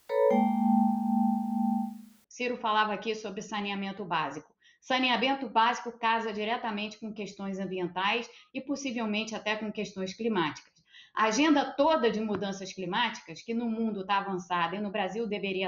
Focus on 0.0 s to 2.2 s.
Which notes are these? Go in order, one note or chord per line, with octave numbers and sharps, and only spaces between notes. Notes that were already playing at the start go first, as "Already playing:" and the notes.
A4 B4 C#5 A#5 B5
G#3 A#3 G5 A5